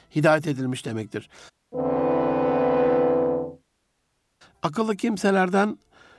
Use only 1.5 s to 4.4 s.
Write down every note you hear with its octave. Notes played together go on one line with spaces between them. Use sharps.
E2 D3 B3 C4 E4 B4